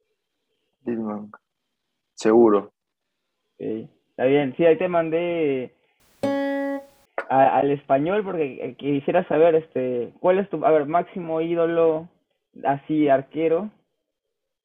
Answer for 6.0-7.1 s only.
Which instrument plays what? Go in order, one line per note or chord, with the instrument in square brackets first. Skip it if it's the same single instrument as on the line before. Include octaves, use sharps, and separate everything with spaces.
[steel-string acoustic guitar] C#4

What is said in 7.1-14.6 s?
al español porque eh, quisiera saber, este, ¿cuál es tu, a ver, máximo ídolo, así, arquero?